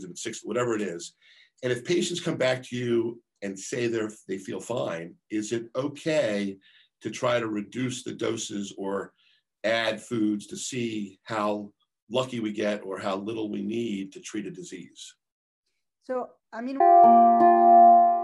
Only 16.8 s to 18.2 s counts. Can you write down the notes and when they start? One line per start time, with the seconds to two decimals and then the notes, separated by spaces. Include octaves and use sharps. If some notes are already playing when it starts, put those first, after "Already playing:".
Already playing: F4 G4
17.03 A#3
17.40 F4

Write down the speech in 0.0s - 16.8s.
if it's six, whatever it is. And if patients come back to you and say they're, they feel fine, is it okay to try to reduce the doses or add foods to see how lucky we get or how little we need to treat a disease? So I mean,